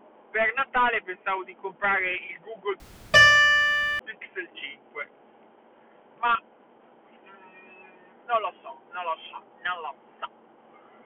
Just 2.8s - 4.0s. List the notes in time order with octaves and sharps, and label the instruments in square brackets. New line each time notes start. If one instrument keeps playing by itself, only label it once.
[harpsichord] D5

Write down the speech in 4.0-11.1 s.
Pixel 5, ma mm, non lo so, non lo so, non lo so.